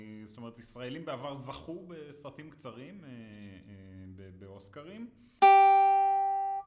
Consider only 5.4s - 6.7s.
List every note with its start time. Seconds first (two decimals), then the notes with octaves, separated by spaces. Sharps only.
5.42 G4